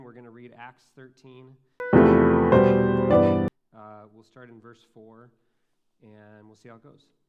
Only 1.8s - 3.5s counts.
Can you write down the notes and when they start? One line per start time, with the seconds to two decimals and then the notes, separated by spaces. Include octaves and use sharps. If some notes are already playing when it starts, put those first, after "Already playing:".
Already playing: B4
1.93 E2 C3 F3 A3
2.52 B2 G3 B3 C5
3.10 G2 E3 B3 D5